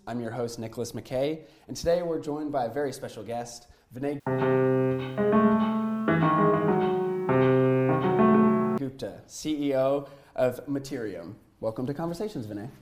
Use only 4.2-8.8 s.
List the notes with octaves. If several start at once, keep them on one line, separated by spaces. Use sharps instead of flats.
C3
C3
G#3
A3
E3
D#3
G#3
G#3
F#3
C3
D#3
F#3
A3
A3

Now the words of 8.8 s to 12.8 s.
Gupta, CEO of Mattereum. Welcome to Conversations, Vinay.